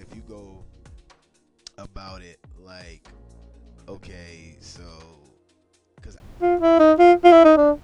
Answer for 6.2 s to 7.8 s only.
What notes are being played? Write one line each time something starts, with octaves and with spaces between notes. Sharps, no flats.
F4
E4
D#4
F4
F4
E4
D#4
D4